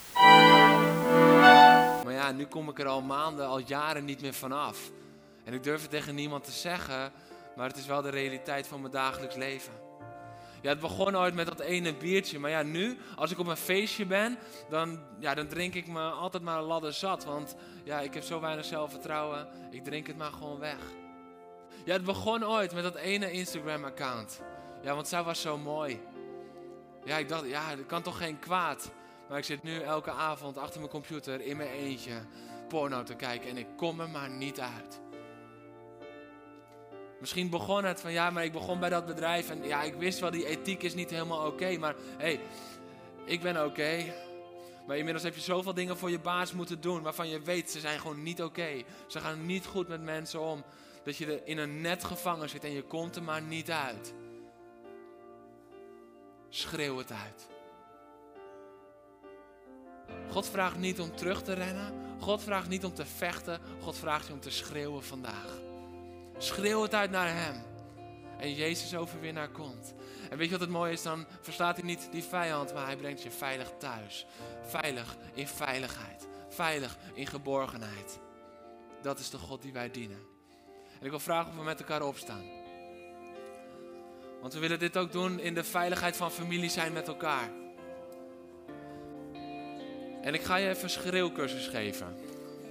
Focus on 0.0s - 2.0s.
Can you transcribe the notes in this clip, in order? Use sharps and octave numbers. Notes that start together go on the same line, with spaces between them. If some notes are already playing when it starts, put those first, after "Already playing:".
E3 A3 D4 G5 B5
E3 B3 D4
F#5 A5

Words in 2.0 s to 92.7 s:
Maar ja, nu kom ik er al maanden, al jaren niet meer vanaf. En ik durf het tegen niemand te zeggen. Maar het is wel de realiteit van mijn dagelijks leven. Ja, het begon ooit met dat ene biertje. Maar ja, nu, als ik op een feestje ben, dan, ja, dan drink ik me altijd maar een ladder zat. Want ja, ik heb zo weinig zelfvertrouwen. Ik drink het maar gewoon weg. Ja, het begon ooit met dat ene Instagram-account. Ja, want zij was zo mooi. Ja, ik dacht, ja, dat kan toch geen kwaad. Maar ik zit nu elke avond achter mijn computer in mijn eentje porno te kijken en ik kom er maar niet uit. Misschien begon het van ja, maar ik begon bij dat bedrijf en ja, ik wist wel, die ethiek is niet helemaal oké, maar hé, hey, ik ben oké. Maar inmiddels heb je zoveel dingen voor je baas moeten doen waarvan je weet, ze zijn gewoon niet oké. Ze gaan niet goed met mensen om. Dat je er in een net gevangen zit en je komt er maar niet uit. Schreeuw het uit. God vraagt niet om terug te rennen. God vraagt niet om te vechten. God vraagt je om te schreeuwen vandaag. Schreeuw het uit naar Hem. En Jezus overwinnaar komt. En weet je wat het mooie is? Dan verstaat hij niet die vijand, maar hij brengt je veilig thuis. Veilig in veiligheid. Veilig in geborgenheid. Dat is de God die wij dienen. En ik wil vragen of we met elkaar opstaan. Want we willen dit ook doen in de veiligheid van familie zijn met elkaar. En ik ga je even schreeuwcursus geven.